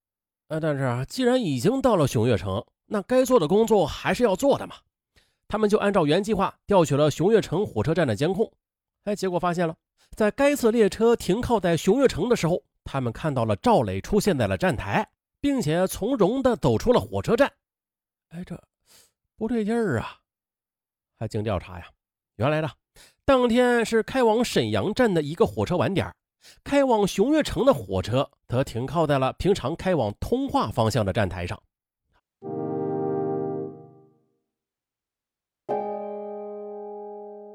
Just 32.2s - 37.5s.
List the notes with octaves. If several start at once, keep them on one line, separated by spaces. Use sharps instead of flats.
A2 C3 D#3 A#3 G4
G#3 D5 G5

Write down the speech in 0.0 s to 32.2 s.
呃，但是啊，既然已经到了熊岳城，那该做的工作还是要做的嘛。他们就按照原计划调取了熊岳城火车站的监控。哎，结果发现了，在该次列车停靠在熊岳城的时候，他们看到了赵磊出现在了站台，并且从容的走出了火车站。哎，这不对劲儿啊！还经调查呀。原来呢当天是开往沈阳站的一个火车晚点，开往熊岳城的火车则停靠在了平常开往通化方向的站台上。